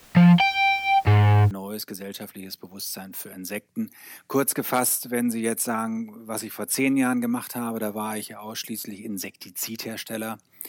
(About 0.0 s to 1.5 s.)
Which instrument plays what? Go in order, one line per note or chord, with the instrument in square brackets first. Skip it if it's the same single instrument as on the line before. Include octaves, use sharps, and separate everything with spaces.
[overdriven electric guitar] F3
G5
G#2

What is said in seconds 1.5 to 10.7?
neues gesellschaftliches Bewusstsein für Insekten. Kurz gefasst, wenn Sie jetzt sagen, was ich vor zehn Jahren gemacht habe, da war ich ausschließlich Insektizidhersteller,